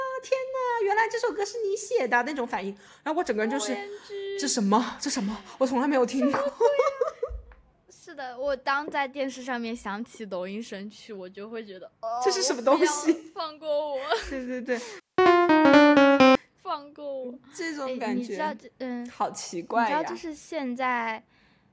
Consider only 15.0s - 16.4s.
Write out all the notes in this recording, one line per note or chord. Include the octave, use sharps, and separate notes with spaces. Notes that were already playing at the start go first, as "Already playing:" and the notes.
F#4
F4
D#4
C#4
D4
C#4
C4